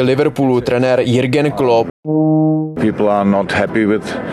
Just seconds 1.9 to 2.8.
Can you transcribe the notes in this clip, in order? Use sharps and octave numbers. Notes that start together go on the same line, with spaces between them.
D#3